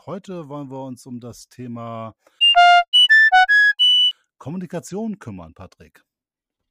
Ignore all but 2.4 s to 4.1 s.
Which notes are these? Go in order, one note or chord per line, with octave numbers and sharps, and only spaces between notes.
F7
F5
F#7
A6
F#5
G#6
F#7